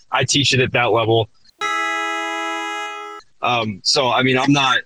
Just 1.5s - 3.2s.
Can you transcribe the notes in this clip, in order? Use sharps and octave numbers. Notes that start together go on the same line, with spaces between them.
E4 G#4 E6 B6 C7